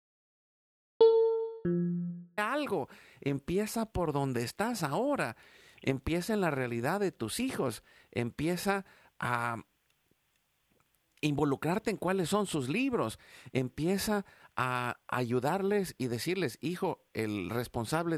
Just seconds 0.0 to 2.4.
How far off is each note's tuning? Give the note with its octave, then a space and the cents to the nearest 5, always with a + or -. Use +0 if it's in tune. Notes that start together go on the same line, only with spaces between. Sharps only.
A4 +45
F3 -5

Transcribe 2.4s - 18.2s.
algo. Empieza por donde estás ahora. Empieza en la realidad de tus hijos. Empieza a involucrarte en cuáles son sus libros. Empieza a ayudarles y decirles, hijo, el responsable